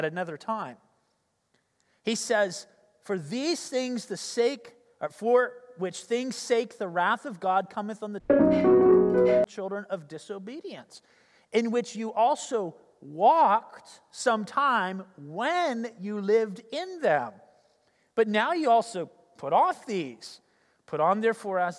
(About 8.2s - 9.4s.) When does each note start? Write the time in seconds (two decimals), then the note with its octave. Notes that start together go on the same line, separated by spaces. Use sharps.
8.30 C#4
8.39 F#2 D#4
8.64 B3 F#4
8.81 F#4
8.89 F#3 G#4
9.13 F#3 B4
9.28 D#5